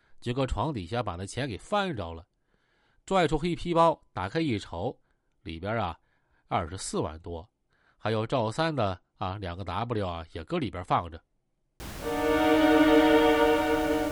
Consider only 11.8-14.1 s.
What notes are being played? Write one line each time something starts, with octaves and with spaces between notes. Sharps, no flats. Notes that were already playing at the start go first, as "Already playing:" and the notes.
D4 D#4 A#4 F#5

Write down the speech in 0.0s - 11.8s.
就搁床底下把那钱给翻着了，拽出黑皮包，打开一瞅，里边啊二十四万多，还有赵三的啊两个 W 啊也搁里边放着。